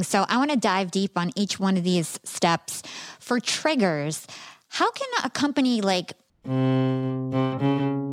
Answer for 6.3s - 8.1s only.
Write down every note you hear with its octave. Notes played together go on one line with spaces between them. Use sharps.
C3
C3
C#3